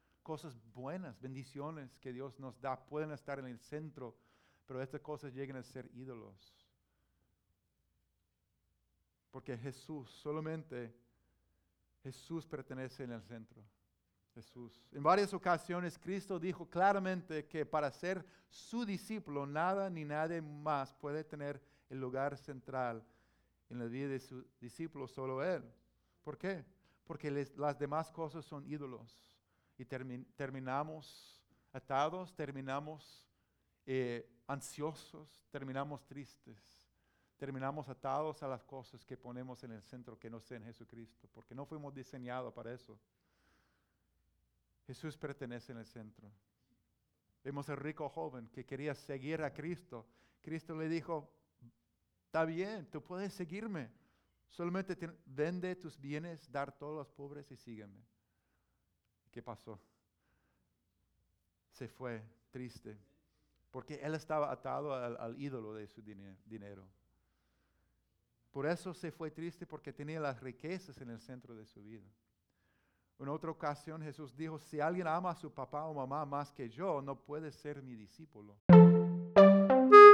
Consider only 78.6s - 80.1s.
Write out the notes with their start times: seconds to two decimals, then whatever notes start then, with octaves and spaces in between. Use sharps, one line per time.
78.69 F3 A4
79.36 G3 D5
79.70 C4
79.92 G#4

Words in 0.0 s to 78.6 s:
Cosas buenas, bendiciones que Dios nos da pueden estar en el centro, pero estas cosas llegan a ser ídolos. Porque Jesús, solamente Jesús pertenece en el centro Jesús. En varias ocasiones Cristo dijo claramente que para ser su discípulo nada ni nadie más puede tener el lugar central en la vida de su discípulo, solo Él. ¿Por qué? Porque las demás cosas son ídolos y terminamos atados, terminamos eh, ansiosos, terminamos tristes, terminamos atados a las cosas que ponemos en el centro que no sean Jesucristo, porque no fuimos diseñados para eso. Jesús pertenece en el centro. Vemos al rico joven que quería seguir a Cristo. Cristo le dijo, está bien, tú puedes seguirme. Solamente vende tus bienes, dar todos los pobres y sígueme. ¿Qué pasó? Se fue triste, porque él estaba atado al, ídolo de su dinero. Por eso se fue triste porque tenía las riquezas en el centro de su vida. En otra ocasión Jesús dijo, si alguien ama a su papá o mamá más que yo, no puede ser mi discípulo.